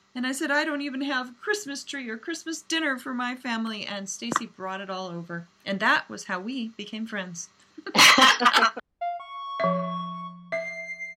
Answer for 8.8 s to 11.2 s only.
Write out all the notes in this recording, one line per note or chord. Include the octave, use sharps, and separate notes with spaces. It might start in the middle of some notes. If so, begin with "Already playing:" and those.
F5
C#6
F3 E5
E5 C7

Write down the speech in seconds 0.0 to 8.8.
And I said, "I don't even have a Christmas tree or Christmas dinner for my family." And Stacie brought it all over. And that was how we became friends.